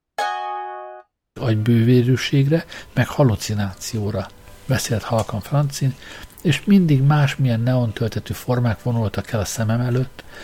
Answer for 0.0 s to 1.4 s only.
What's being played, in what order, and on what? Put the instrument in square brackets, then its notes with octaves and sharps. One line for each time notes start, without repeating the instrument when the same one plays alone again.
[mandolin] F#4 D#5 G#5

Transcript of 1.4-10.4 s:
agybővérűségre, meg halucinációra. Beszélt halkan Francin, és mindig másmilyen neon töltetű formák vonultak el a szemem előtt.